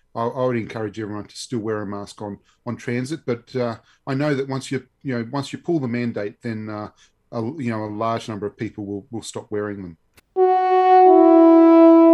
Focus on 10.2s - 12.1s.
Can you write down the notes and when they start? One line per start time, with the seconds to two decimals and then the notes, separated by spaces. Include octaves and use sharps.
10.38 F#4
11.07 E4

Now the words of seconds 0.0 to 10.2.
I, I, would encourage everyone to still wear a mask on on transit. But uh, I know that once you you know once you pull the mandate, then a, you know a large number of people will will stop wearing them.